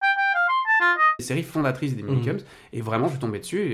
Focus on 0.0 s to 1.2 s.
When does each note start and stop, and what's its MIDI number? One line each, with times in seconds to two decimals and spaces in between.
0.02 0.12 79
0.17 0.33 79
0.34 0.48 77
0.49 0.61 84
0.67 0.80 81
0.81 0.92 65
0.98 1.09 75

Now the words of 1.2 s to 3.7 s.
séries fondatrices des Minicums, et vraiment je suis tombé dessus,